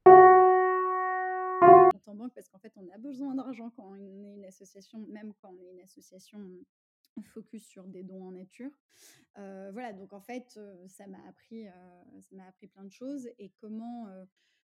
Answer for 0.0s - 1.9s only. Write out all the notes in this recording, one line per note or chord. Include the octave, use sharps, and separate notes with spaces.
F#4
F4
F#4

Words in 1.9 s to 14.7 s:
compte en banque parce qu'en fait, on a besoin d'argent quand on est une association, même quand on est une association focus sur des dons en nature. voilà, donc en fait, ça m'a appris, ça m'a appris plein de choses et comment